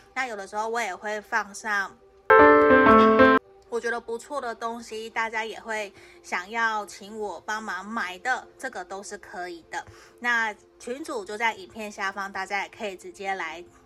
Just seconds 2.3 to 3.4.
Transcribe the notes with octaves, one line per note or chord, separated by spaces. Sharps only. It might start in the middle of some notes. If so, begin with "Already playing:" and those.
Already playing: G4 A4 C5
D4
C4
A3
C4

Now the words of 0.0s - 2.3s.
那有的时候我也会放上。